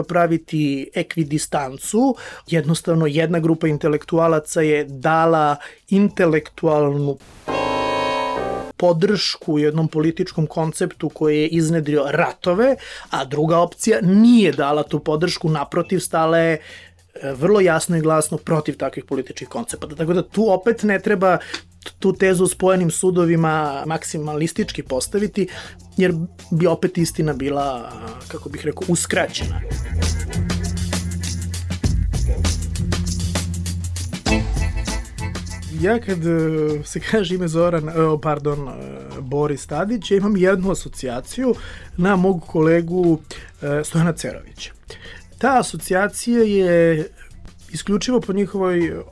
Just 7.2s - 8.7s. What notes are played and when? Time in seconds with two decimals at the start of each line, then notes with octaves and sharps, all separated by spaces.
7.48 G#1 D3 C4 C#5 D#5 F5 A#5 B5
8.36 B1 D#4 G4